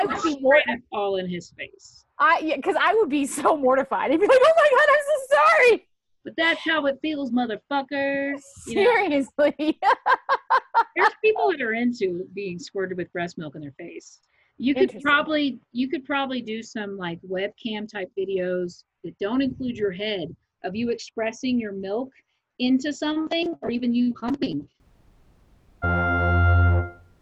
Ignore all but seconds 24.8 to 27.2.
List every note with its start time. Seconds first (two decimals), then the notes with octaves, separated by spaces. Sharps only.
25.83 F2 F5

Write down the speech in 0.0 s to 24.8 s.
would be more. All in his face. I yeah, because I would be so mortified. I'd be like, oh my god, I'm so sorry. But that's how it feels, motherfuckers. You know, Seriously. there's people that are into being squirted with breast milk in their face. You could probably you could probably do some like webcam type videos that don't include your head of you expressing your milk into something or even you pumping.